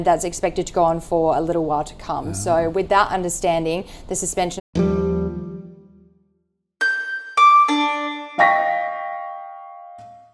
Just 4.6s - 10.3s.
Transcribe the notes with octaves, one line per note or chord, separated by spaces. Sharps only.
D#2 F3 G3
G6
D6
D4
D#5 F5 G5 C#6 A#6 B6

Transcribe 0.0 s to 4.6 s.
that's expected to go on for a little while to come. So with that understanding, the suspension